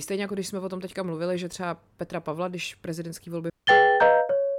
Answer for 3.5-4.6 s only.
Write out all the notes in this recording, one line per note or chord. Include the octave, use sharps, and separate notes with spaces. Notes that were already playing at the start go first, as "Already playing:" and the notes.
G#4 B4 G5 A6 G7
B4 D#5 F5 A#5 G6
C#5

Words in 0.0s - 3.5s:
Stejně jako když jsme o tom teďka mluvili, že třeba Petra Pavla, když prezidentské volby